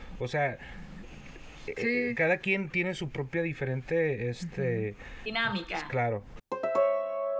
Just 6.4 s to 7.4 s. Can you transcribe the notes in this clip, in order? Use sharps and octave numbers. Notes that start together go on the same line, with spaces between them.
C5
E5
C#5